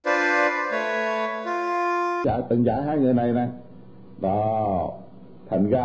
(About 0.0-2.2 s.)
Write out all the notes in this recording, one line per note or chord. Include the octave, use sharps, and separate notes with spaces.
D4 F4 B4 C5 D5
A3 B4 C#5
F4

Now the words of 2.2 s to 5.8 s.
dạy từng dạy hai người này nè. Đó thành ra